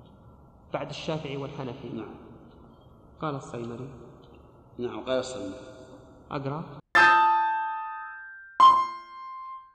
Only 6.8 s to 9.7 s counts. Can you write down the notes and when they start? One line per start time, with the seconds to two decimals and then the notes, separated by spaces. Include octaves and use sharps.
6.95 A5 D#6 E6 G6 A6
8.60 C6